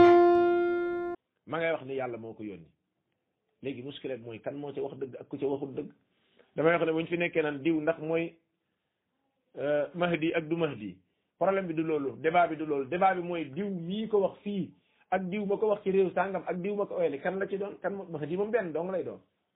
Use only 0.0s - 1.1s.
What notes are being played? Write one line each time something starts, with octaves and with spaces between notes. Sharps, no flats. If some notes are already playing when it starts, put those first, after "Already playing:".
Already playing: F4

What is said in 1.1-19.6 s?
ma ngay wax ni yàlla moo ko yónni. léegi muskile mooy kan moo ci wax dëgg ak ku ci waxul dëgg. damay wax ne buñ fi nekkee naan diw ndax mooy mahdi ak du mahdi. problème bi du loolu débat bi du loolu. débat bi mooy diw mii ko wax fii ak diw ma ko wax ci réew sàngam ak diw ma ko oyali kan la ci doon kan mahdi moom benn dong lay doon.